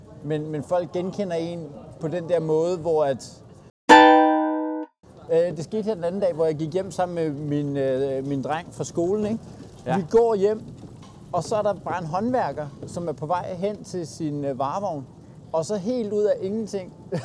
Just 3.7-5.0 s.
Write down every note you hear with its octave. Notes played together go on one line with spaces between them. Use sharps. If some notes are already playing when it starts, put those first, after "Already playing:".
D#4 B4 G5 A5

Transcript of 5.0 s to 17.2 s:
Øh, det skete her den anden dag, hvor jeg gik hjem sammen med min, øh, min dreng fra skolen. Ikke? Ja. Vi går hjem, og så er der bare en håndværker, som er på vej hen til sin øh, varevogn. Og så helt ud af ingenting